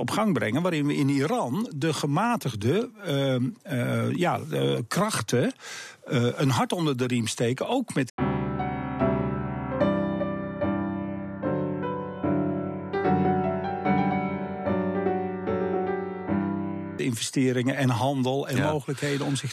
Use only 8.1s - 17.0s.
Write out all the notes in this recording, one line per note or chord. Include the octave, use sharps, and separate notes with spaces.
D2 C3 G3
F#5
D2 C3 G3 E5
C5
G2 E3 G3 D5
D5
G2 E3 G3 D5
G2 D3 F#3 C5
B4
G2 D3 F#3 E4
G4
F#2 D3 G3 F#4
F#4
E5
G5
F#2 D3 G3 F#5
G5
F#5
G2 F#3 D5
G4
F#4
G2 F#3 A4
G4
F#4
G4
G2 E3 G3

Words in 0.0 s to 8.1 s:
op gang brengen waarin we in Iran de gematigde uh, ja, krachten uh, een hart onder de riem steken. Ook met